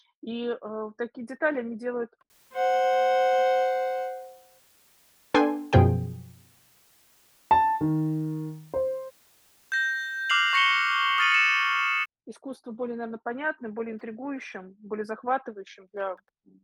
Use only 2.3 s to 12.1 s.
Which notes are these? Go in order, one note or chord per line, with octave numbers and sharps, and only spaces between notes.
C5 F#5
B3 D4 A4 G5 G#5 C6
F#2 B2 F3 G#4 G5
A5
D#3
C5
G6 A#6
D6 F6 F#6 C7 F7 F#7
C#6 A#6 C#7 E7 G7
D#6 F6 A6 C#7 D#7 F#7
C#7 E7